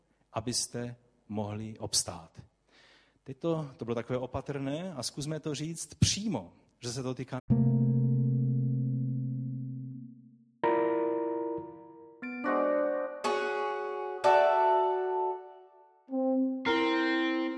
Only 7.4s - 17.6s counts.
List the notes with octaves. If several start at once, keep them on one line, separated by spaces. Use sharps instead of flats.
C3 A3 A#3
E4 F4 A#4 D5 A#5 B5
B3 A6 D7
G#3 D4 F#4 C5 D5
C#4 F#4 G#4
F#4 A4 D5 E5
C4
C4 E4 A#4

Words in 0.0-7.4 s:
abyste mohli obstát. Teď to, to bylo takové opatrné a zkusme to říct přímo, že se to týká